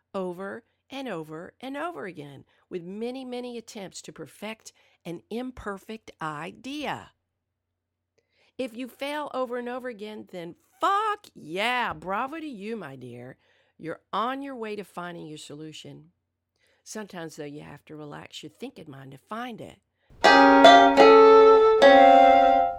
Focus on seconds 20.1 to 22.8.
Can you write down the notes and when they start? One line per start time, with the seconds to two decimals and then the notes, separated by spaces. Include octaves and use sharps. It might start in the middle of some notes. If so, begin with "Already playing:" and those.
20.24 C#4 G4 G#4 A#4
20.64 G4 F5
20.97 C#4 G#4 A4
21.82 C4 C#4 F5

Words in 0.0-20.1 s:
over and over and over again with many, many attempts to perfect an imperfect idea. If you fail over and over again, then fuck yeah, bravo to you, my dear. You're on your way to finding your solution. Sometimes, though, you have to relax your thinking mind to find it.